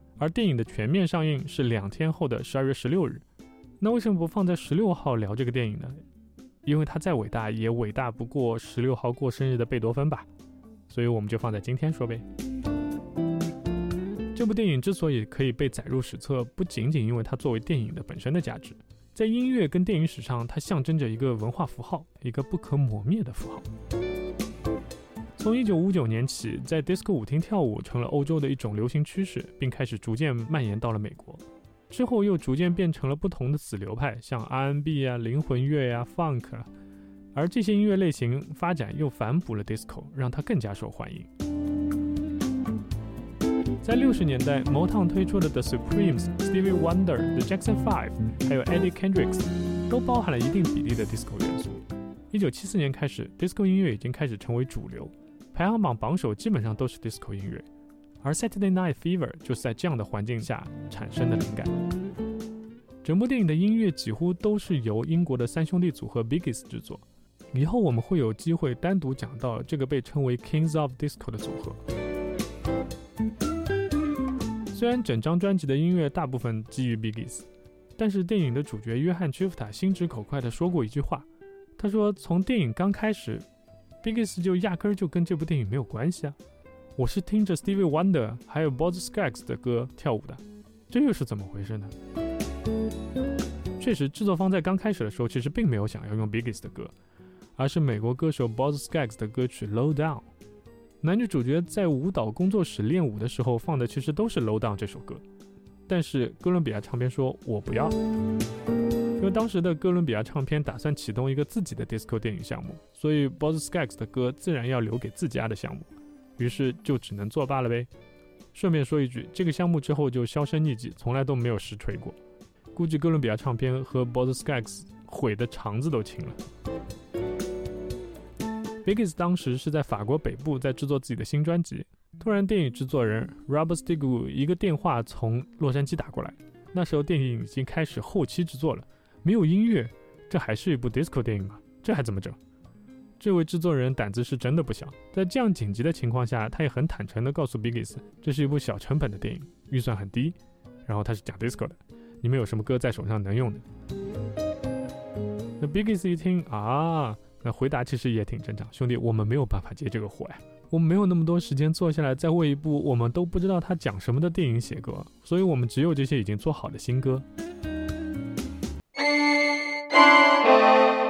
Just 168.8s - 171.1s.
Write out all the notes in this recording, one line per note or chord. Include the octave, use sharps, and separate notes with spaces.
D4 C7 C#7
C#4 D4 E4 C6 F#6 C7
A3 C4 D#5